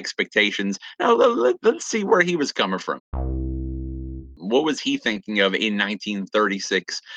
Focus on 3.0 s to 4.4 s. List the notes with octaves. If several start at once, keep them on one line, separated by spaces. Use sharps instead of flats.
C2